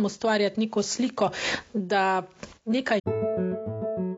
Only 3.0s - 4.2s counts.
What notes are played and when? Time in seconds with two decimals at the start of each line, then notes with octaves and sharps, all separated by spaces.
3.06 A2 A4
3.22 A3
3.37 F#3
3.51 A3
3.66 A2
3.81 A3
3.97 F#3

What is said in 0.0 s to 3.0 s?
ustvarjati neko sliko, da nekaj